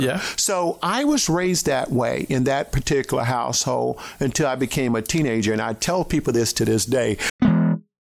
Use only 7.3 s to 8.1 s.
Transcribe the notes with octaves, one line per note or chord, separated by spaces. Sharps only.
E3 G#3 B3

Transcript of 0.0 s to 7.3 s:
Yeah. So I was raised that way in that particular household until I became a teenager. And I tell people this to this day.